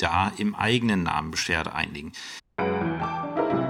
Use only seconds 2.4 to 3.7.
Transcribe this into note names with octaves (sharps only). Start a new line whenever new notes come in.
F#2 G#3 B4 F#5 D7
E2 E3
G5 A5 D6
D4
D#4 E4 G#4 A#4 C5
B1 C3 E4